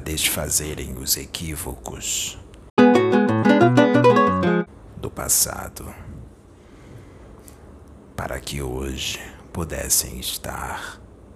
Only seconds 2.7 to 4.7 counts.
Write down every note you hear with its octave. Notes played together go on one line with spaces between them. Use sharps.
G#3 B3 G#4
A2 F#4
G#3 B3
A2
G#3 B3 D4
B2 F4
G#3 B3 D4
B2 D4
B4
G#3 B3
C#5
F#2
F3 G#3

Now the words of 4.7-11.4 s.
do passado, para que hoje pudessem estar